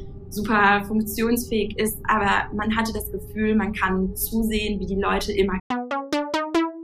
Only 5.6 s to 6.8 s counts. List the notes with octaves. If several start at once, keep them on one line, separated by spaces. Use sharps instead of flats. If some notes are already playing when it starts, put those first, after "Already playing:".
B3
C#4
D4
D#4
E4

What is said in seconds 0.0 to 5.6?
super funktionsfähig ist, aber man hatte das Gefühl, man kann zusehen, wie die Leute immer